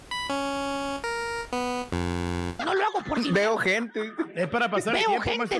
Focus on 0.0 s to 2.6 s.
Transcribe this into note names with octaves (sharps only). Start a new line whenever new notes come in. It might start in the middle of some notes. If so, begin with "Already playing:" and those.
B5
C#4
A#4
B3
F2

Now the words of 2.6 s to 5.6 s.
no lo hago por dinero. Veo gente. Es para pasar el Veo tiempo, gente, maestro.